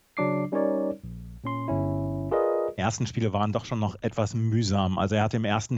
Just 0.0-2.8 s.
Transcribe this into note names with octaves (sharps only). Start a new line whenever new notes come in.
C#3 F#3 D4 D6 C7
G3 C#4 D#4 A#4 C#5 D5
A#1
A#2 C#4 C6
G1 C#4 E4
F4 G#4 A#4 B4 D5 D#5